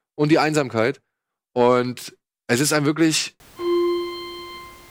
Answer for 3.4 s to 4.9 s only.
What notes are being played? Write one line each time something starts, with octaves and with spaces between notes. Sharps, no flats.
F4 C6